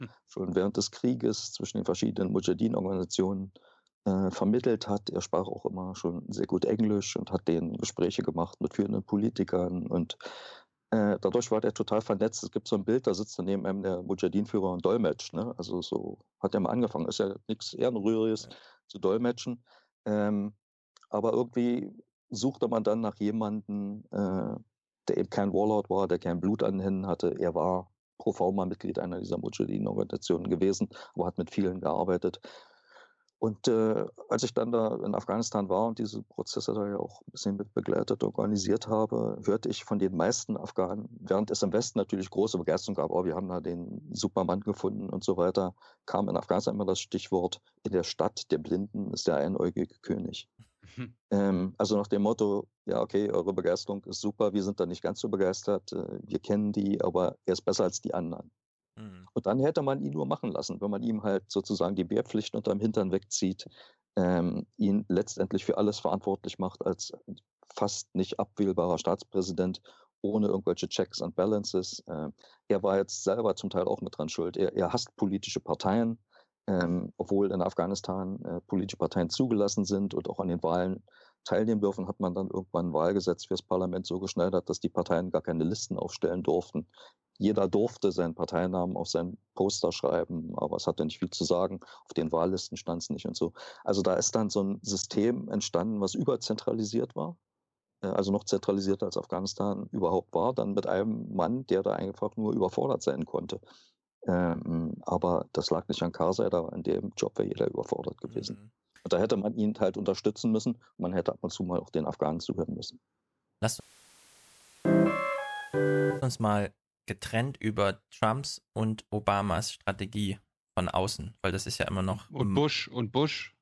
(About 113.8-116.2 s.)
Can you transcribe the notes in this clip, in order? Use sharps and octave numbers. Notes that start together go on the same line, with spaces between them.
E3 G3 C#4 D#4 E4 C5
C#5 D5 C6 E6
G#5
D3 G4 B4